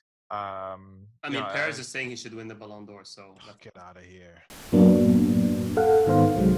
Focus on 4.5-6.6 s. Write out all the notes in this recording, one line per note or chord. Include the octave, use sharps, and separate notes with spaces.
F#2 A2 F#3 A#3 B3 D4
A4 F5 F#5
G#2 D#3 B3 C5 F5
C2 F#3 G#3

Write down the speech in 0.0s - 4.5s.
um, I mean know, Perez I- is saying he should win the Ballon d'Or, so that's Get out of here.